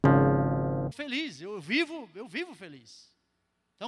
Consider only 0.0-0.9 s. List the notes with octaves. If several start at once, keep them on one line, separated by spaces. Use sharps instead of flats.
G#1 C#3 F3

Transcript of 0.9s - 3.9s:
feliz, eu vivo, eu vivo feliz. Então